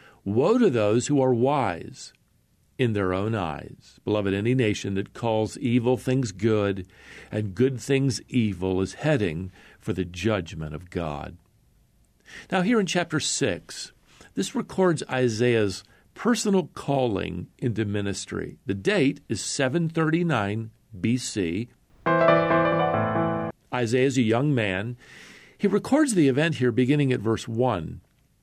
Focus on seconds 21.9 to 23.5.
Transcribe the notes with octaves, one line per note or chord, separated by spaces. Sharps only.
E3 C5
E5
E3 D5
E3 C5 E5
D5
E3
D5 F#5
A2
E3